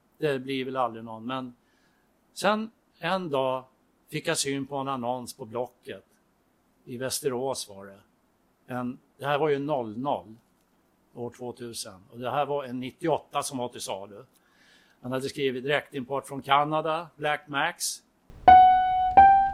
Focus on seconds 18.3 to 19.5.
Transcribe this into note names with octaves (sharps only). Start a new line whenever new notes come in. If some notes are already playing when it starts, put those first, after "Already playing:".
F#5
G5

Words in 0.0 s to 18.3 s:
det blir väl aldrig någon, men sen en dag fick jag syn på en annons på Blocket. I Västerås var det. En, det här var ju 00, år 2000. Och det här var en 98 som var till salu. Han hade skrivit direktimport från Kanada, Black Max,